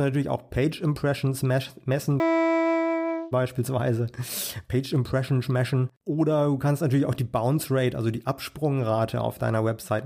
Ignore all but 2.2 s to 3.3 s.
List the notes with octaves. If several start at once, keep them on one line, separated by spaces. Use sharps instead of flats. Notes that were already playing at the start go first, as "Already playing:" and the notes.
Already playing: E4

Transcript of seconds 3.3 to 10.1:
beispielsweise, Page Impressions messen oder du kannst natürlich auch die Bounce Rate, also die Absprungrate auf deiner Website